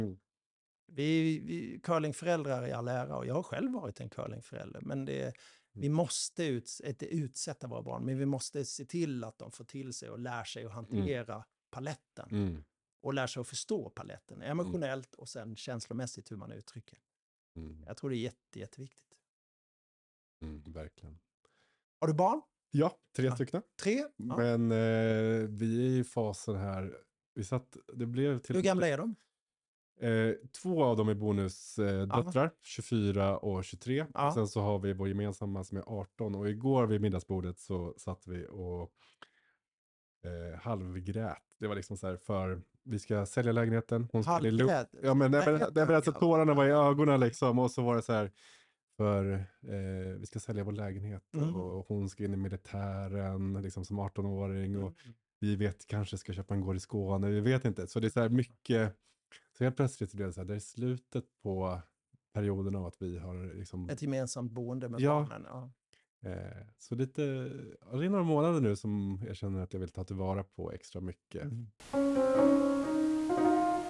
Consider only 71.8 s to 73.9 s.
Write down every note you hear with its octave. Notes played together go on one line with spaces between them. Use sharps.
C#4
C4
D#4
C#4
D#4
F4
D#4
F4